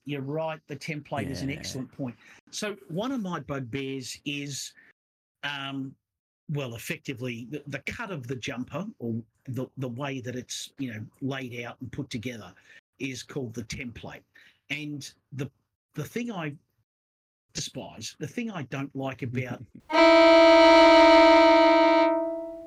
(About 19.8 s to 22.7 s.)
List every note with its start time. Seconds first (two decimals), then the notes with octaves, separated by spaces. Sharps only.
19.93 D#4 E4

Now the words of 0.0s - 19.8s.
You're right. The template is an excellent point. So one of my bugbears is, um, well, effectively the, the cut of the jumper or the the way that it's you know laid out and put together is called the template. And the the thing I despise, the thing I don't like about